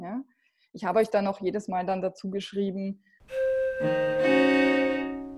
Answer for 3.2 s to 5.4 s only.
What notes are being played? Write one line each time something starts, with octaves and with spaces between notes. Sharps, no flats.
C5
D#3
C#4 D#4 F#4